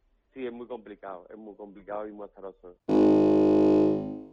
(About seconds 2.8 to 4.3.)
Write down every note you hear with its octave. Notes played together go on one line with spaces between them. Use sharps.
G#1